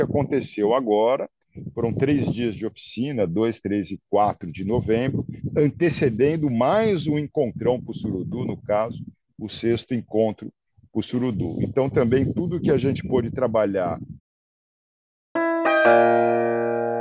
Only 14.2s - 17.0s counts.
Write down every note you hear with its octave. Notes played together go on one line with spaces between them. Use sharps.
E4
D#5 G5
A#2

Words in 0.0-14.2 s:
aconteceu agora. Foram três dias de oficina, 2, 3 e 4 de novembro, antecedendo mais um encontrão para o Surudu, no caso, o sexto encontro para o Surudu. Então, também tudo que a gente pôde trabalhar